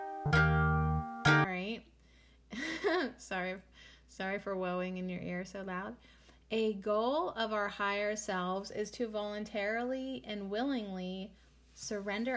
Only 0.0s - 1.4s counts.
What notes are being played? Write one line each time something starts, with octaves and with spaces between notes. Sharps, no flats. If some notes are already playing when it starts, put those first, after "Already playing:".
Already playing: D#4 G4
D3
D#2 D#3 A#3 D#4 G4
D3 A#3 D#4 G4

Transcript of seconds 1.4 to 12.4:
right. sorry. Sorry for woeing in your ear so loud. A goal of our higher selves is to voluntarily and willingly surrender